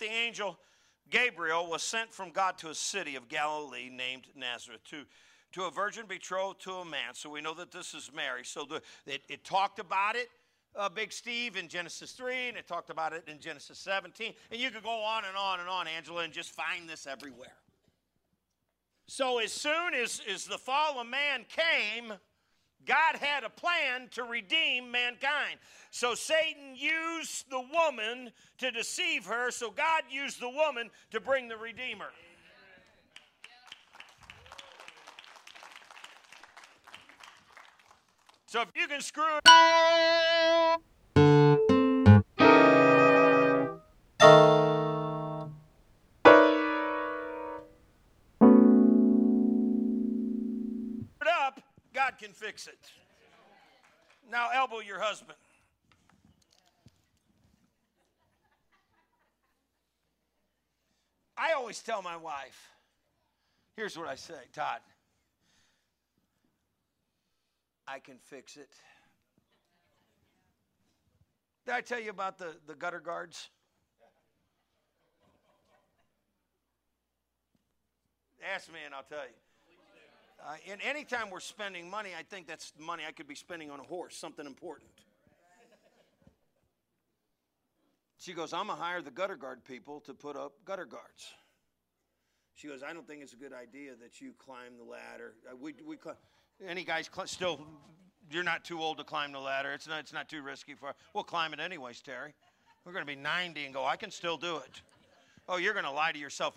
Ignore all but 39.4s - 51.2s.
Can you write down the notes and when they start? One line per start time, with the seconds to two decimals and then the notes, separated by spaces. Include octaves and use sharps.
39.46 E4 B5 F#6
41.16 D3
41.69 C4
42.06 G#2
42.40 C#3 E3 D#4 G4 A4 A#4 D#5
44.20 D#3 A3 D#5 F5 A5
46.25 D#4 A#4 B4 C#5 D5 E5
48.41 A3 B3 C#4 F#4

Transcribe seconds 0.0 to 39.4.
the angel Gabriel was sent from God to a city of Galilee named Nazareth to, to a virgin betrothed to a man. So we know that this is Mary. So the, it, it talked about it uh, Big Steve in Genesis 3, and it talked about it in Genesis 17. And you could go on and on and on, Angela, and just find this everywhere. So, as soon as, as the fall of man came, God had a plan to redeem mankind. So Satan used the woman to deceive her, so God used the woman to bring the Redeemer. So if you can screw